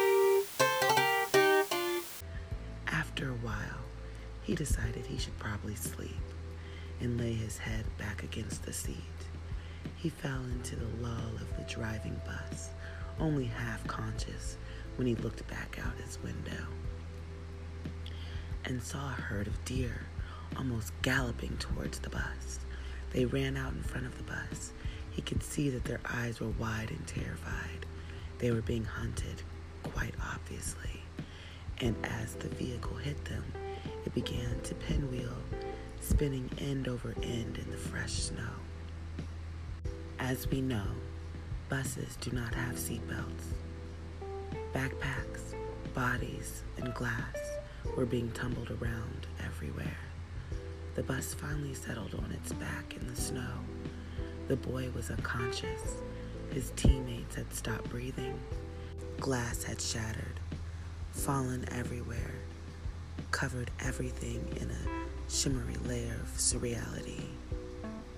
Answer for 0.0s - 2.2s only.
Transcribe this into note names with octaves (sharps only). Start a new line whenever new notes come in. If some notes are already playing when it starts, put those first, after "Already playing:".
Already playing: G4 A#4
A4 C5
G4
A4
G4 A#4
D#4 G4
D4 F4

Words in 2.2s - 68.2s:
After a while, he decided he should probably sleep and lay his head back against the seat. He fell into the lull of the driving bus, only half conscious when he looked back out his window and saw a herd of deer almost galloping towards the bus. They ran out in front of the bus. He could see that their eyes were wide and terrified. They were being hunted, quite obviously, and as the vehicle hit them, it began to pinwheel, spinning end over end in the fresh snow. As we know, buses do not have seatbelts. Backpacks, bodies, and glass were being tumbled around everywhere. The bus finally settled on its back in the snow. The boy was unconscious his teammates had stopped breathing. Glass had shattered, fallen everywhere, covered everything in a shimmery layer of surreality.